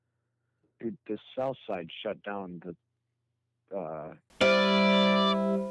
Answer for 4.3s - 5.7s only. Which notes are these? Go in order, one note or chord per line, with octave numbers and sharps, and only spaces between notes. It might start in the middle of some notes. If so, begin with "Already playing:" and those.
G3 E4 C5 D5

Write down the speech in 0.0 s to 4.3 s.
Dude, the South Side shut down the uh,